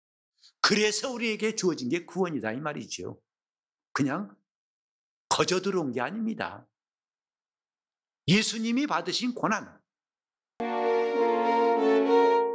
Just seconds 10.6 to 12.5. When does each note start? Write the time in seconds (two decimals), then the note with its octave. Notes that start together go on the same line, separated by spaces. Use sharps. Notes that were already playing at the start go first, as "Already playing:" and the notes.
Already playing: A#3 D4 F#4
10.82 A#4
11.13 A#3 C#4 F4 A4
11.44 A#4
11.75 A3 C#4 F#4 A4
12.07 A#4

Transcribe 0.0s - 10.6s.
그래서 우리에게 주어진 게 구원이다 이 말이죠. 그냥 거저 들어온 게 아닙니다. 예수님이 받으신 고난